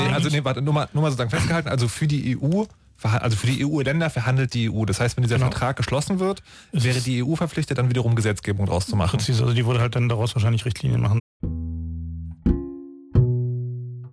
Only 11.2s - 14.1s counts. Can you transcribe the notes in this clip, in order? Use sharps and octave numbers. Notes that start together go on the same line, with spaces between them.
E2
C#4 F4
B2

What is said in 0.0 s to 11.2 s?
Also nee, warte, nur mal, nur mal sozusagen festgehalten, also für die EU also für die EU-Länder verhandelt die EU. Das heißt, wenn dieser genau. Vertrag geschlossen wird, wäre die EU verpflichtet, dann wiederum Gesetzgebung draus zu machen. Präzise, also die würde halt dann daraus wahrscheinlich Richtlinien machen.